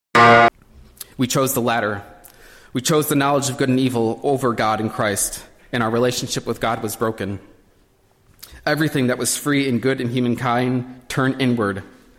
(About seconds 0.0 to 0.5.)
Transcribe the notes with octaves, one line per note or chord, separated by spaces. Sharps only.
A#2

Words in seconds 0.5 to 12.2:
We chose the latter. We chose the knowledge of good and evil over God and Christ, and our relationship with God was broken. Everything that was free and good in humankind turned inward.